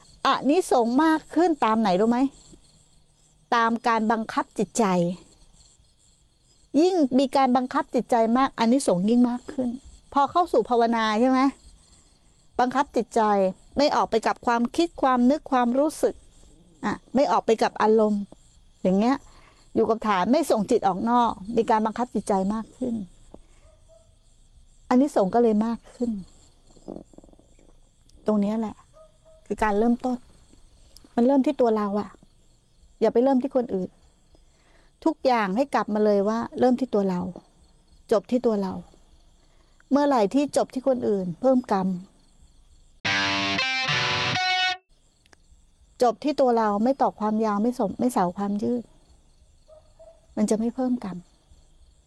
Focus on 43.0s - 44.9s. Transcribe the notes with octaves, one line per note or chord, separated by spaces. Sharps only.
G2
C5 G5
B2 D3
F#4 F#5